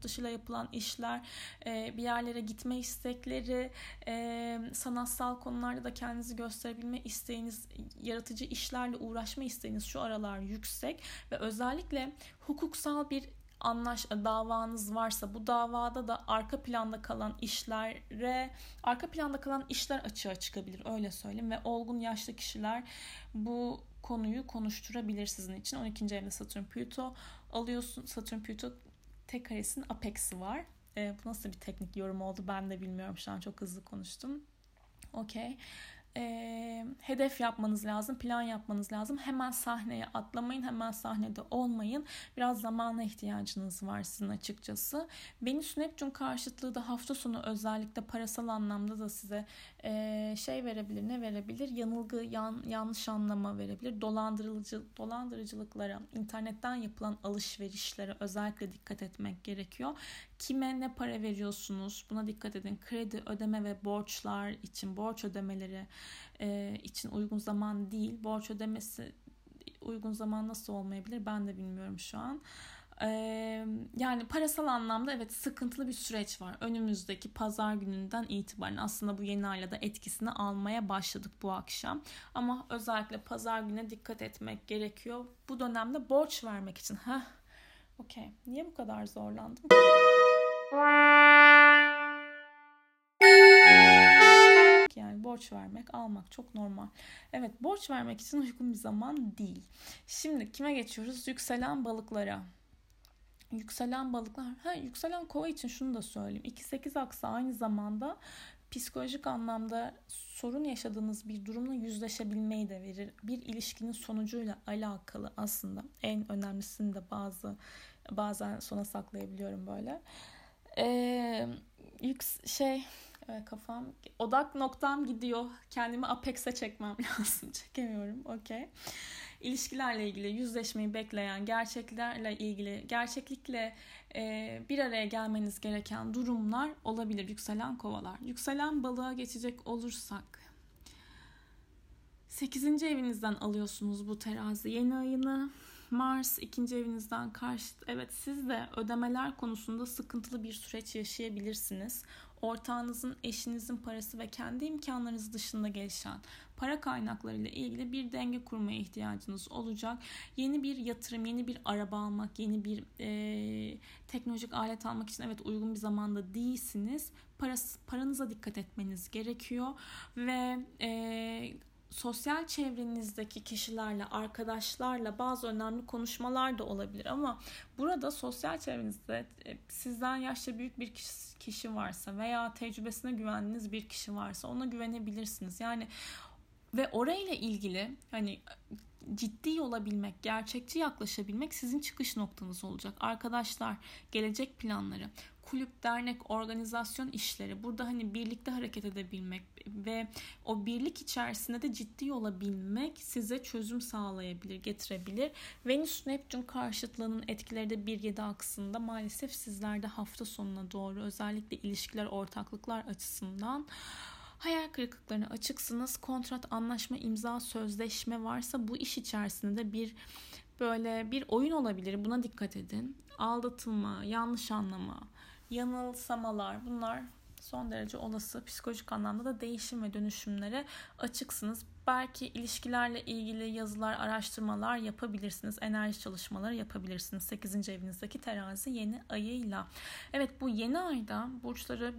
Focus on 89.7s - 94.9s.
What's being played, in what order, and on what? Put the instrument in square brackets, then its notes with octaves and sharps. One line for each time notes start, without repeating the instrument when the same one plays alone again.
[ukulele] B4 [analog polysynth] D#5
[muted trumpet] D4
[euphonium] G4 [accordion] F#5 A5 [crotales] A6 A#6 C#7
[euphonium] F#2 [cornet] G#5
[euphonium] G4 [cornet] A4
[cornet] F4